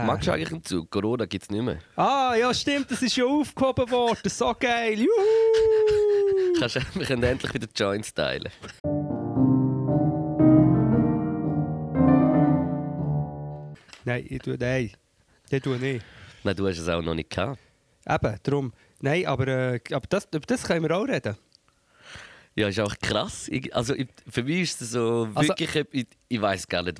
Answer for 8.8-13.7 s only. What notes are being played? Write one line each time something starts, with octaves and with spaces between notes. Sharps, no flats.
G2 D3 D4
A#2 A#3
G2 C3 D#3 C4
D#2 D3 D#3 D4
C2 A#2 D#3 D#4
F3 F4
A3 A4
G2 D#3 A#3 A#4
D#2 D3
F2 D3 C4 C5
D4 D5
D#3 D#4
D3 D4
F2 D3
D2 D3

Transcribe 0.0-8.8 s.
magst du eigentlich einen Zug? Corona gibt es nicht mehr. Ah, ja, stimmt, das ist ja aufgehoben worden. So geil. Juhu! Kannst, du- wir können endlich wieder Joints teilen.